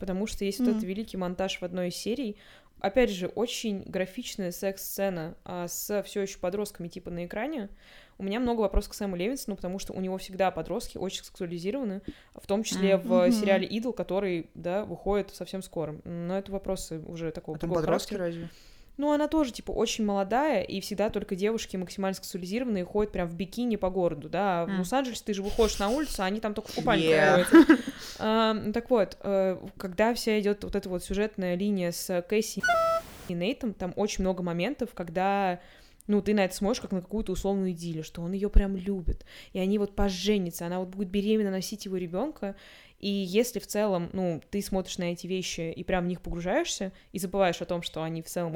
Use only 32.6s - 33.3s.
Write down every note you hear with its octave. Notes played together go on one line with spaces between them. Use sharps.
F#6
F5
E5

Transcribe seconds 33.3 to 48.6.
и Нейтом, там очень много моментов, когда ну, ты на это смотришь как на какую-то условную идиллию, что он ее прям любит, и они вот поженятся, она вот будет беременна носить его ребенка, и если в целом, ну, ты смотришь на эти вещи и прям в них погружаешься, и забываешь о том, что они в целом